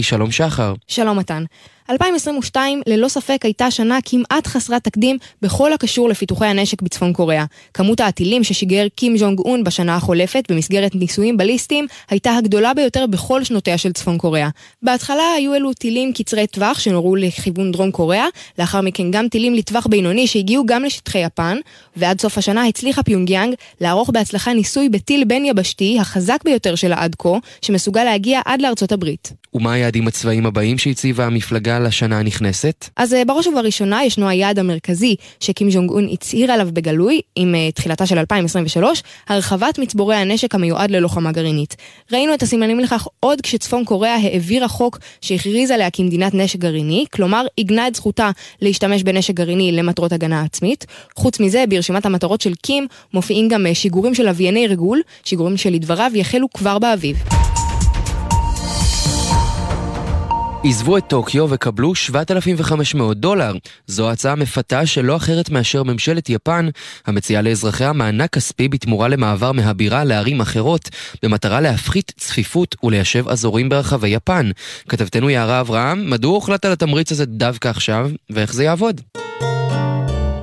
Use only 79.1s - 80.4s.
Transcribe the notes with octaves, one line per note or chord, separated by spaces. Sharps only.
A4 A#4
C3 A#4 F5
F#3 A#3 D4
C#2 D3 A4 D5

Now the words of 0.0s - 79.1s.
שלום שחר. שלום מתן. 2022 ללא ספק הייתה שנה כמעט חסרת תקדים בכל הקשור לפיתוחי הנשק בצפון קוריאה. כמות הטילים ששיגר קים ז'ונג און בשנה החולפת במסגרת ניסויים בליסטיים הייתה הגדולה ביותר בכל שנותיה של צפון קוריאה. בהתחלה היו אלו טילים קצרי טווח שנורו לכיוון דרום קוריאה, לאחר מכן גם טילים לטווח בינוני שהגיעו גם לשטחי יפן, ועד סוף השנה הצליחה פיונגיאנג לערוך בהצלחה ניסוי בטיל בין יבשתי החזק ביותר שלה עד כה, שמסוגל להגיע עד לארצות הברית. ומה היעדים הצבאיים הבאים שהציבה המפלגה לשנה הנכנסת? אז אה, בראש ובראשונה ישנו היעד המרכזי שקים ז'ונג און הצהיר עליו בגלוי עם uh, תחילתה של 2023, הרחבת מצבורי הנשק המיועד ללוחמה גרעינית. ראינו את הסימנים לכך עוד כשצפון קוריאה העבירה חוק שהכריז עליה כמדינת נשק גרעיני, כלומר עיגנה את זכותה להשתמש בנשק גרעיני למטרות הגנה עצמית. חוץ מזה, ברשימת המטרות של קים מופיעים גם אה, שיגורים של לווייני רגול, שיגורים שלדבריו יחלו כבר באביב. עזבו את טוקיו וקבלו 7,500 דולר. זו הצעה מפתה שלא אחרת מאשר ממשלת יפן, המציעה לאזרחיה מענק כספי בתמורה למעבר מהבירה לערים אחרות, במטרה להפחית צפיפות וליישב אזורים ברחבי יפן. כתבתנו יערה אברהם, מדוע הוחלט על התמריץ הזה דווקא עכשיו, ואיך זה יעבוד?